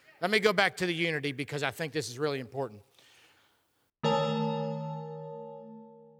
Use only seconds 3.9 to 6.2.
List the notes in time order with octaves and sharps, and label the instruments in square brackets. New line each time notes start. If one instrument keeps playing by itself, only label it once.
[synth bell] D#3 A3 A#4 C#5 G#5 A5